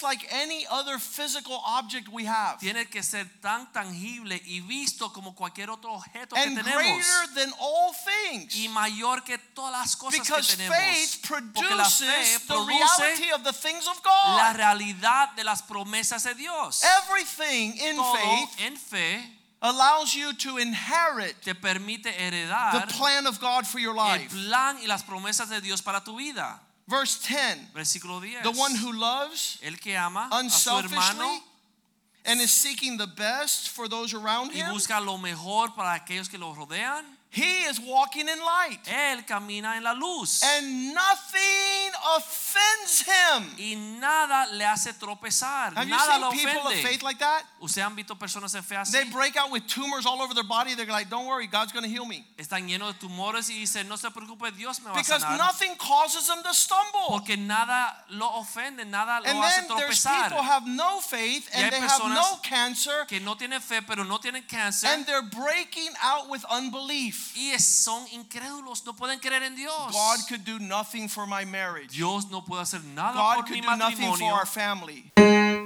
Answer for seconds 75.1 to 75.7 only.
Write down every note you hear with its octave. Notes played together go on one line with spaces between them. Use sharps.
G#3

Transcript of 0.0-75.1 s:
like any other physical object we have. tiene que ser tan tangible y visto como cualquier otro objeto And que greater than all things. y mayor que todas las cosas Because que tenemos. faith Porque la fe produces the reality of the things of God. la realidad de las promesas de Dios. Everything in Todo faith en fe allows you to inherit te permite the plan of God for your life. el plan y las promesas de Dios para tu vida. Verse 10 Versículo 10. The one who loves el que ama a su unselfishly hermano and is seeking the best for those around y him, busca lo mejor para aquellos que lo rodean, he is walking in light. él camina en la luz And nothing offends him. y nada le hace tropezar, Have you nada lo seen people of faith like that? ¿Usted han visto personas en fe así? They break out with tumors all over their body. They're like, don't worry, God's going to heal me. Están llenos de tumores y dicen, no se preocupe, Dios me va a sanar." Because nothing causes them to stumble. Porque nada lo ofende, nada lo And hace then there's tropezar. people have no faith and they have no cancer que no tienen fe, pero no tienen cáncer and they're breaking out with unbelief. Y son incrédulos, no pueden creer en Dios. God could do nothing for my marriage. Dios no puede hacer nada God por could mi do nothing for our family.